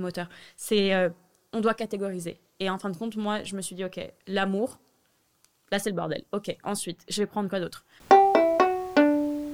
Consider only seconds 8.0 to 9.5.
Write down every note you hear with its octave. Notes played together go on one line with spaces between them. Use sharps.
G4
E4
F#4
D4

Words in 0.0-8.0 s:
moteur. C'est, euh, on doit catégoriser. Et en fin de compte, moi, je me suis dit, ok, l'amour, là c'est le bordel. Ok, ensuite, je vais prendre quoi d'autre?